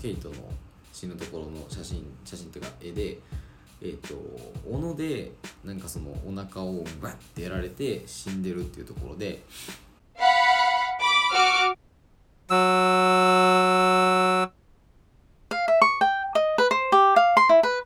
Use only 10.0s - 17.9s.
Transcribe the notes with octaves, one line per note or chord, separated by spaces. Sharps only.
F5 F#5 B5
B5 D6
F#4 D6 F6
F#3 E6
F5
E5
C#6
G5
D#5
B4
C5
G4
F5
C6
E4
B4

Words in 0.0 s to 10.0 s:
ケイトの死ぬところの写真写真っていうか絵でえっ、ー、と斧でなんかそのお腹をバッてやられて死んでるっていうところで